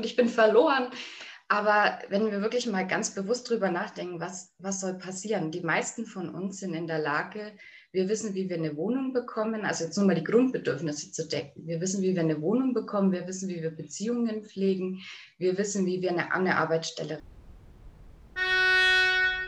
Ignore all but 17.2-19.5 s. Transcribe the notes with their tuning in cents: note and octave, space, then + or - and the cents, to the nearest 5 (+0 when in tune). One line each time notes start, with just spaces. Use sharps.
F#4 +5